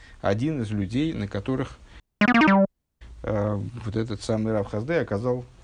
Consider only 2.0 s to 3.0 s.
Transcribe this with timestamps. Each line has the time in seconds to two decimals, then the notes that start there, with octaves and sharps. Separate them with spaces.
2.21 G#3
2.28 B3
2.34 A#3
2.41 D#4
2.47 G3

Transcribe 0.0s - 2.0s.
один из людей, на которых